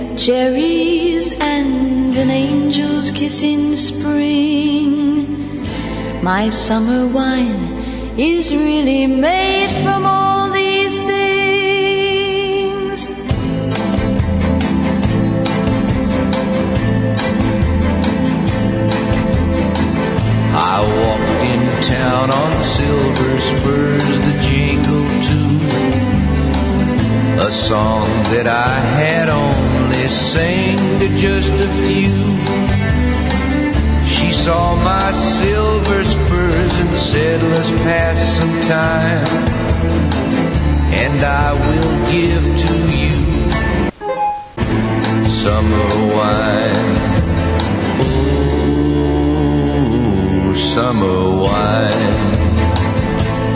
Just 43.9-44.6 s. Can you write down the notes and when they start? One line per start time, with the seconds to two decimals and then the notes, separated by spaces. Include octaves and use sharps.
44.01 G#4
44.08 C5
44.16 G#5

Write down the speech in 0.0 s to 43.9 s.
cherries, and an angel's kiss in spring. My summer wine is really made from all these things. I walked in town on silver spurs that jingle too. A song that I had only sang to just a few. She saw my silver spurs and said, Let's pass some time. And I will give to you